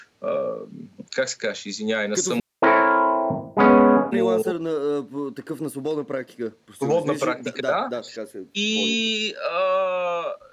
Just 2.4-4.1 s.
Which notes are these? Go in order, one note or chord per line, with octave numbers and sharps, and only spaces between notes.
C4 E4 A4 A#4 C#5 E5
G#3 B3 C#4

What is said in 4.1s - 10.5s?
фрилансър на, а, такъв на свободна практика. Свободна практика, да. да. Да, така се. И а,